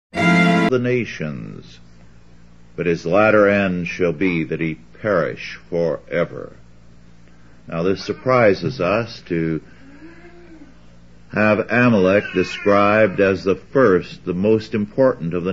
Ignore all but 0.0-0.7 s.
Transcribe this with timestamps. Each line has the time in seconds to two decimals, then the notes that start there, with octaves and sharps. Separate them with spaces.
0.14 G#2 F3 A3 C4 E4 F5